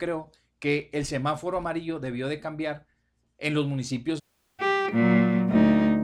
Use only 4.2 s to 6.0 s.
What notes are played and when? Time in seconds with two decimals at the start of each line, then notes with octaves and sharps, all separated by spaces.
4.60 G4
4.92 A#2 F#3
5.49 D2 D#4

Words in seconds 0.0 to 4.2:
creo que el semáforo amarillo debió de cambiar en los municipios